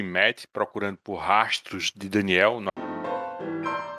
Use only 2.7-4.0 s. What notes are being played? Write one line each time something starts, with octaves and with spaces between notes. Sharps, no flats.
G2 F3 A3 C4 D#4
B4 C5 F5 A5 B5 C#6
G#1 E3 G3
D5 A#5 C6 E6 G6 D7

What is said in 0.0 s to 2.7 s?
Matt procurando por rastros de Daniel no